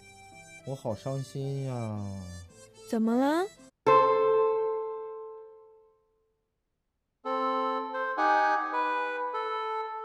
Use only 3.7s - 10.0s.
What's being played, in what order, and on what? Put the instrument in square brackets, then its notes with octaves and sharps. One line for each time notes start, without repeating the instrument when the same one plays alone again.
[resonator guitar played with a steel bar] A4 C5
[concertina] C4 A4
C5
D#4 G4 F#5 G#5
B4
A4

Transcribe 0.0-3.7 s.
我好伤心呀！怎么了？